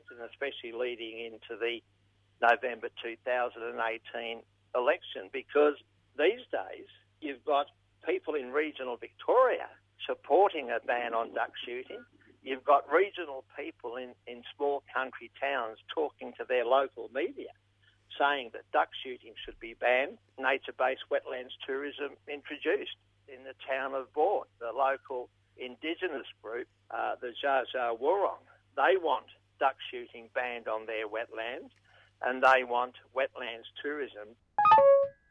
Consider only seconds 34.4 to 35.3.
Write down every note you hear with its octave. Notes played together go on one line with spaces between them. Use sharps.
G#5
D#6
A5
C#5